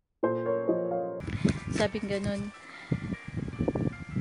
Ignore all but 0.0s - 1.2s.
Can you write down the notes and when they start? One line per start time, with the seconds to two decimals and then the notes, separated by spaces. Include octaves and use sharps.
0.23 A#2 A4 C5
0.45 A#4 C#5
0.68 F3 C5 D#5
0.91 C#5 F5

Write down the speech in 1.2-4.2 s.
sabing ganun,